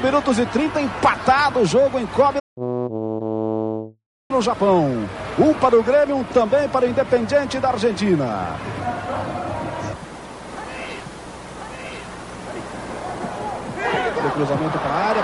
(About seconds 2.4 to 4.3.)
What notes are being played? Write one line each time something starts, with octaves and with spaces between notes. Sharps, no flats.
B2
A2
A2